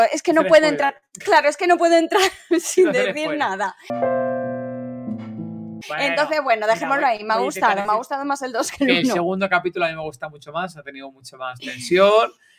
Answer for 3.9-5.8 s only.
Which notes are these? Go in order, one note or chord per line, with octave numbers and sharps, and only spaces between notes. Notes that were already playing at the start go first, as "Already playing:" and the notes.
Already playing: B2 D5 F5
C5 E5
B2
A2
E3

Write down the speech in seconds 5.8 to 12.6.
Entonces, bueno, dejémoslo ahí. Me ha gustado, me ha gustado más el 2 que el 1. El segundo capítulo a mí me gusta mucho más, ha tenido mucho más tensión.